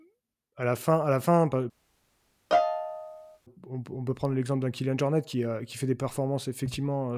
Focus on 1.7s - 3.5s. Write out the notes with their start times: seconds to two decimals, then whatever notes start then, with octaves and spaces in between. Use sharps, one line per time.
2.51 D#5 F5 A5